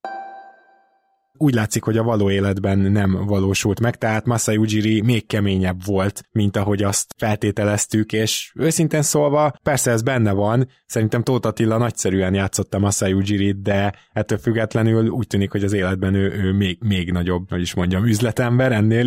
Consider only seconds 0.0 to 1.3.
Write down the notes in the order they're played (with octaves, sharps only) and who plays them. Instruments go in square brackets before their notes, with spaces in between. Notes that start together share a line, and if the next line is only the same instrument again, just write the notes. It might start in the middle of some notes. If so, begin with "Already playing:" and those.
[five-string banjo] G5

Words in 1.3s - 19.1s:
úgy látszik, hogy a való életben nem valósult meg, tehát Masai Ujiri még keményebb volt, mint ahogy azt feltételeztük, és őszintén szólva, persze ez benne van, szerintem Tóth Attila nagyszerűen játszotta Masai Ujirit, de ettől függetlenül úgy tűnik, hogy az életben ő, ő még, még nagyobb, hogy is mondjam, üzletember ennél